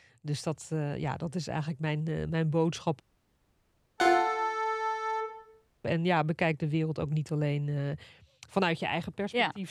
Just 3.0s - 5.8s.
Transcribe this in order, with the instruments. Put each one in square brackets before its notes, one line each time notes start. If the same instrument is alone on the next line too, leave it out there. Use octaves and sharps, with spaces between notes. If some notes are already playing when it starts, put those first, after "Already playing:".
[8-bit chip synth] F4 F#5 [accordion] A4